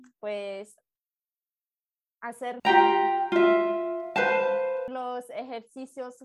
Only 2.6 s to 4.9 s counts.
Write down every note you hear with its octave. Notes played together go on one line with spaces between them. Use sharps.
F4 G4 G5 A#5
F4 E5
B4 C5 F5 A5